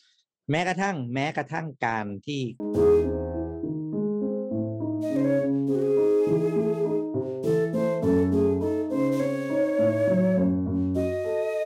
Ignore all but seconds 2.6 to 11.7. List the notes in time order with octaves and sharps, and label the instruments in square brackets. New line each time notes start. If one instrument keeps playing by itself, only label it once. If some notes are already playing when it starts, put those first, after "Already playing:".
Already playing: [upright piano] G#3 D#4
[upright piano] E2 [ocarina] G#4
[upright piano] C4
E4
D#3
G#3
C4
A2
D#4
[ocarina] D#5
[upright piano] C#3
[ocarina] C5
C#5
[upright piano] C#3
[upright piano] C4 [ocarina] G#4
[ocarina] F#4
G#4
[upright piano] D#4
E3
A3
D#4
C3
[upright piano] E3 [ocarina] A4
[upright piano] A3 [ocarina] C5
[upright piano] F#2 [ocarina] A4
[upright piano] A3 [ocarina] G#4
[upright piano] D#4 [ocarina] A4
[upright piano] C#3 [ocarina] C5
[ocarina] C5
[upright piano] C4 [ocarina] C#5
[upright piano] D#4
A2
F#3
F#2
F#2
[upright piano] F#4 [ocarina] D#5
[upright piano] A4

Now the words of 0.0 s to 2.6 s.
แม้กระทั่ง แม้กระทั่งการที่